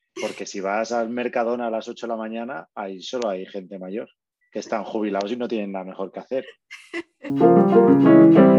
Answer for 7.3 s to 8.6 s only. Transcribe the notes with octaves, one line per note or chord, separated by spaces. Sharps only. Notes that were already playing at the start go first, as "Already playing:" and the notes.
Already playing: C#3
F3 A#3 F4
G3
A#3 F4
C#3
E3 G#3 C#4 E4
E3
G3 C4 E4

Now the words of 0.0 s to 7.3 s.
Porque si vas al Mercadona a las 8 de la mañana, ahí solo hay gente mayor que están jubilados y no tienen nada mejor que hacer.